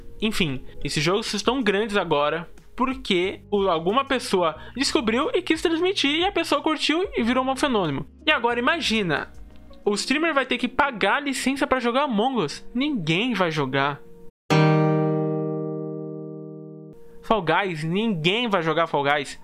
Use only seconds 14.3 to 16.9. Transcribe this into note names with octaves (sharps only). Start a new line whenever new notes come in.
D#3 G3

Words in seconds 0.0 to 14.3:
enfim. Esses jogos estão grandes agora porque alguma pessoa descobriu e quis transmitir e a pessoa curtiu e virou um fenômeno. E agora imagina, o streamer vai ter que pagar licença para jogar Among Us. Ninguém vai jogar.